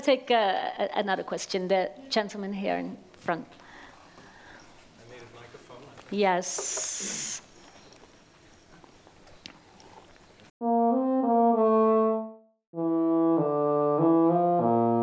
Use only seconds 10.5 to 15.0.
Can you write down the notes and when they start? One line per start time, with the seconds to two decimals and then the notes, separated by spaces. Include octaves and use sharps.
10.61 A#3
10.92 C4
11.23 A#3
11.54 A3
12.75 E3
13.38 D3
13.99 E3
14.30 F3
14.60 A#2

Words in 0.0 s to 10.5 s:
to take uh, another question. The gentleman here in front. Yes.